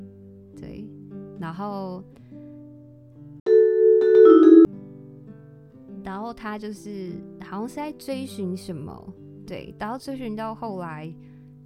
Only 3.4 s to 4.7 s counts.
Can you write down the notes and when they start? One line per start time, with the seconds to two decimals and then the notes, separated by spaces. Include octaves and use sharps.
3.46 F#4 A4
4.01 F#4 A4
4.15 F#4 A4
4.25 E4
4.30 D#4 F#4
4.43 E4 G#4